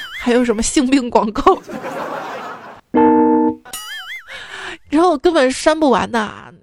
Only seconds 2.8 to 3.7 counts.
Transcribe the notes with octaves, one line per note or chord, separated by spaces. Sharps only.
B3 D#4 A#4 A5